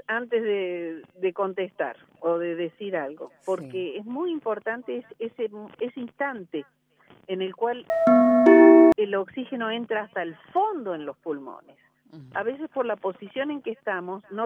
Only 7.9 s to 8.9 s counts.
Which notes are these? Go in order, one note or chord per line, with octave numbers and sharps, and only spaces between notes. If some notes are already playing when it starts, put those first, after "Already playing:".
Already playing: E5
B3
E4 G4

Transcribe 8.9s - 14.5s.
el oxígeno entra hasta el fondo en los pulmones. A veces por la posición en que estamos no